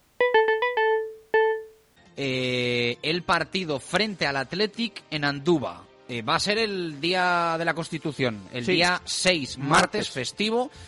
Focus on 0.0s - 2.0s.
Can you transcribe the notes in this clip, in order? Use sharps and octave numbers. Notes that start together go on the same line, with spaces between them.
B4
A4
A4
B4
A4
A4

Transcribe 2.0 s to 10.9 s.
eh, el partido frente al Athletic en Andúba. Eh, va a ser el día de la Constitución, el Sí. día 6, martes, Martes. festivo,